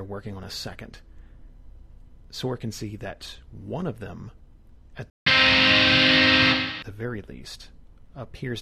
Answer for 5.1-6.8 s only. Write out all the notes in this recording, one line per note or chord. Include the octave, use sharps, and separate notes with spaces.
C4 D#4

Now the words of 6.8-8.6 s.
the very least, appears